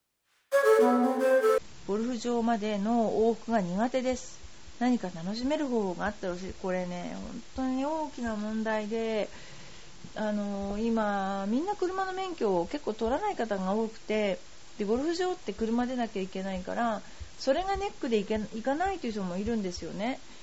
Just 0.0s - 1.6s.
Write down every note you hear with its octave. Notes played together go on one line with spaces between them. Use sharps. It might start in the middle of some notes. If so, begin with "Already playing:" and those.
C#5
A4
B3
C4
C5
A4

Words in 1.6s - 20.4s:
ゴルフ場までの往復が苦手です。何か楽しめる方法があったらしいこれね本当に大きな問題であの今みんな車の免許を結構取らない方が多くてでゴルフ場って車でなきゃいけないからそれがネックでいけ行かないという人もいるんですよね。